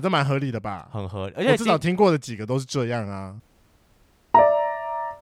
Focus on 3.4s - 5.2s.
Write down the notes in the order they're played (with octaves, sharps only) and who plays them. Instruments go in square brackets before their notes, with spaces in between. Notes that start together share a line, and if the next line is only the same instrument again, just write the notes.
[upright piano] D5 E5 A#5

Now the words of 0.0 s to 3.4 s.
这蛮合理的吧？很合理，而且至少听过的几个都是这样啊。